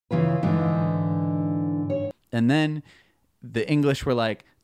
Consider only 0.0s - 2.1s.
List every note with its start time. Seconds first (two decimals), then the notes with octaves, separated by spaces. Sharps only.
0.11 C#3 E3 F4 B4
0.43 G#2 D3 E3 D#4
1.90 C#5